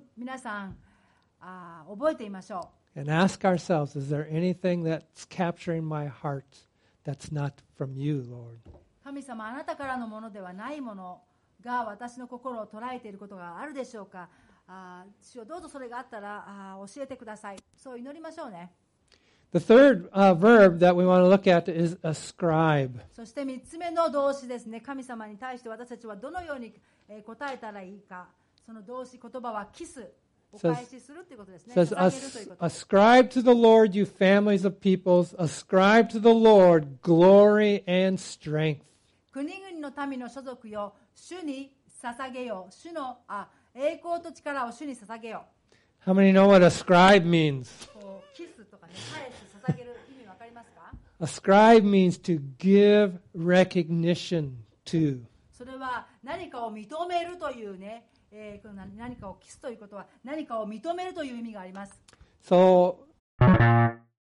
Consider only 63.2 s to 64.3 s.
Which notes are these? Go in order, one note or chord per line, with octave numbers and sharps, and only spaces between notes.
B2
F#3
A2
A#2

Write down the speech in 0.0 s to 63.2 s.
を皆さん あー覚えていましょ and ask ourselves is there anything that's capturing my heart that's not from you, Lord? 神様あなたからのものではないものが私の心を捉えていることがあるでしょうか？あー主よどうぞそれがあったらあー教えてくださいそう祈りましょうね The third uh, verb that we want to look at is ascribe. そして3つ目の動詞ですね神様に対して私たちはどのように えー答えたらいいかその動詞言葉はキス お返しするということですね It says, 捧げるという "As- こと ascribe to the Lord, you families of peoples, ascribe to the Lord glory and strength. 国々の民の所属よ主に捧げよ主のあ栄光と力を主に捧げよ How many know what ascribe means? Ascribe means to give recognition to. それは何かを認めるというね、えーこの何何かをキスということは何かを認めるという意味があります、So,